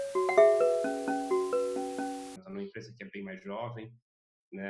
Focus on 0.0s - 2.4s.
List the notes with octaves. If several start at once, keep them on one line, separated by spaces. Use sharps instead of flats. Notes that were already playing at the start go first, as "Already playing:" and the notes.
Already playing: C#5
F#4
F#5
G#4 E5
B4
C#4
C#4
F#4
B4
C#4
C#4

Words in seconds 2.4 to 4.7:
Estou numa empresa que é bem mais jovem, né?